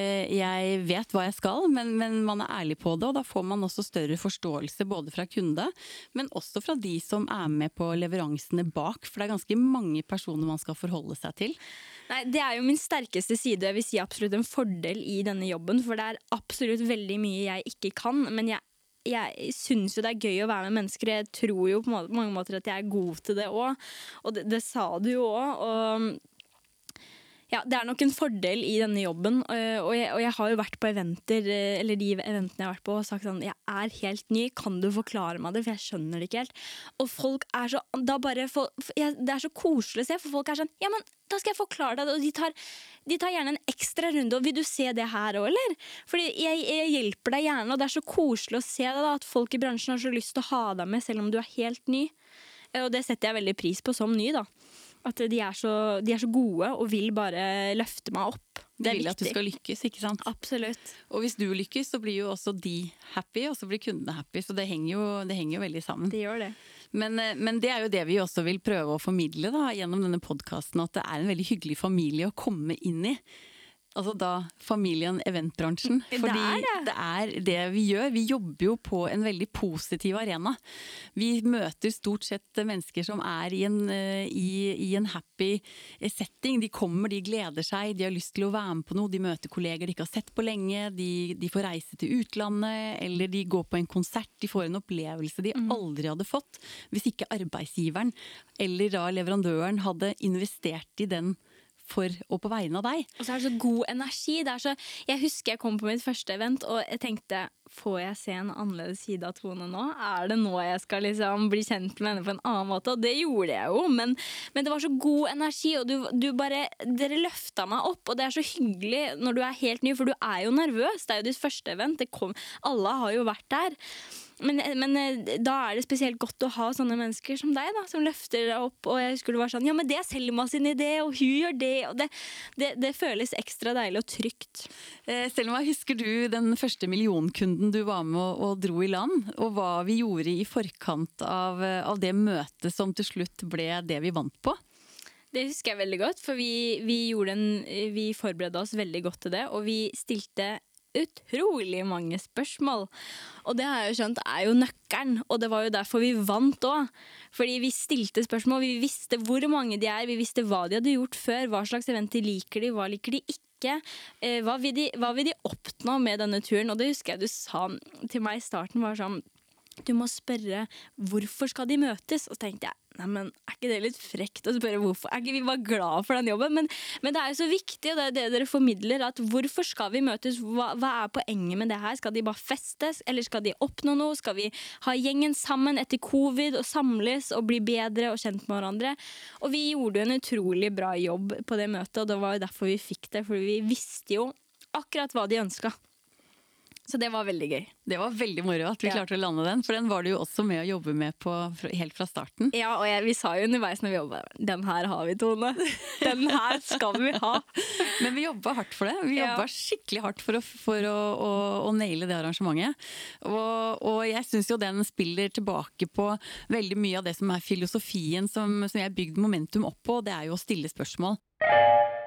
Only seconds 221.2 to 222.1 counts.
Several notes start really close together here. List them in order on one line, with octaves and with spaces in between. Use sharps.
D#5 F#5 F5 G#5 D5